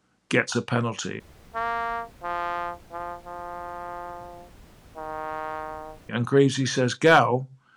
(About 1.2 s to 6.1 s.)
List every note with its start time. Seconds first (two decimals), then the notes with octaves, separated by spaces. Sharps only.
1.55 A#3
2.23 F3
2.91 F3
3.26 F3
4.97 D#3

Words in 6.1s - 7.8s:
And Greavesy says, Gal,